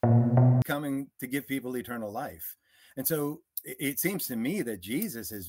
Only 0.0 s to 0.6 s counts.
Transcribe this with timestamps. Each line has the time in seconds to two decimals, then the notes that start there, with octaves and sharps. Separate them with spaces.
0.03 A#2
0.20 B2
0.37 B2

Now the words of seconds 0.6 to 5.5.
coming to give people eternal life. And so it seems to me that Jesus is